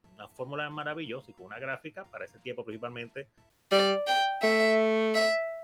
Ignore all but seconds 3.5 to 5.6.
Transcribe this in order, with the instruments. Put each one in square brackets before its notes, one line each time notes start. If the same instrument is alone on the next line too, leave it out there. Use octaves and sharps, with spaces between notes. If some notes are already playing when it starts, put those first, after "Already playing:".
[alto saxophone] G3 [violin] D5
[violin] G5
[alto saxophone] A3 [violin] E5
[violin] E5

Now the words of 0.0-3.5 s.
Una fórmula maravillosa y con una gráfica para ese tiempo principalmente